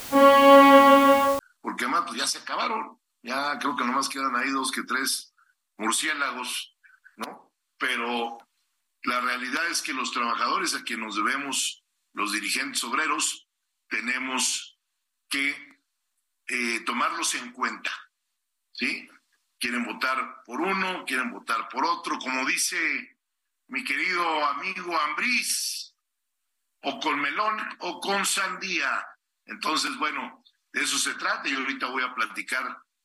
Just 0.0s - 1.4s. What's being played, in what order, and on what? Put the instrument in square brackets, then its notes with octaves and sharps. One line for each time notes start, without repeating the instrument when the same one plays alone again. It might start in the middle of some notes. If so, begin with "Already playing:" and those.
[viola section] C#4